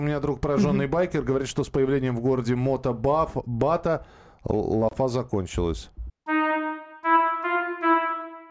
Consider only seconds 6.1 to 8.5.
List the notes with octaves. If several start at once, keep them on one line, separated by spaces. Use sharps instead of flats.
D#4
E4
F4
E4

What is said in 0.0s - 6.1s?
У меня друг пораженный байкер говорит, что с появлением в городе мотобаф, бата лафа закончилась.